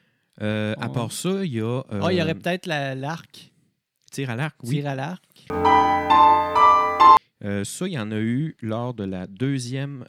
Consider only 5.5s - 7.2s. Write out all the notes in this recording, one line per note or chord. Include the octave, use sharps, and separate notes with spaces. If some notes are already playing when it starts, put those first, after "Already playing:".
Already playing: F2 D3 A3
G5 B5
A5 C6
B5 D6
A5 C6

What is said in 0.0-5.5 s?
Euh, À Ouais. part ça, il y a... ah, il y euh, aurait peut-être la- l'arc. tir à l'arc, oui. Tir à l'arc.